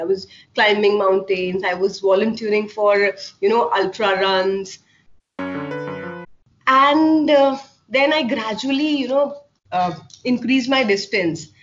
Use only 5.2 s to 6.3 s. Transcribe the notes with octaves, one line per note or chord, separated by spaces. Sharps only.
F#2 C#4 C#5
D3
D3 B4
F#2
F3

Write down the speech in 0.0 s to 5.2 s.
I was climbing mountains. I was volunteering for you know ultra runs.